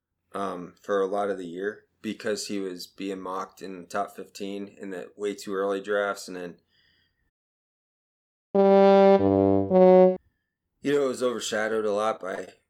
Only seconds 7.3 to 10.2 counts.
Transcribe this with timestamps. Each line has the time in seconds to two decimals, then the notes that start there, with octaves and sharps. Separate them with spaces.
8.56 G3
9.19 G2
9.71 F#3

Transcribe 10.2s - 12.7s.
you know, it was overshadowed a lot by